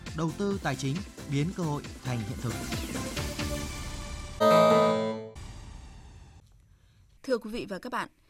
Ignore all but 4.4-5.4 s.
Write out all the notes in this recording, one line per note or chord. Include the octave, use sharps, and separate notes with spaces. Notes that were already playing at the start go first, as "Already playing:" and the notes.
Already playing: A2 D#4
E3
A2